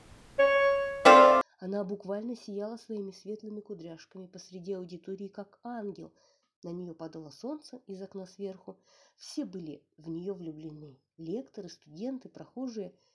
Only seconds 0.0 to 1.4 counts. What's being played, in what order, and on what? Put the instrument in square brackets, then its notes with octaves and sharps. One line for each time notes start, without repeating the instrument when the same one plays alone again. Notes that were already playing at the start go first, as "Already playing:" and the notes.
[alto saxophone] C#5
[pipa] A3 C4 F4 [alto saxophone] D5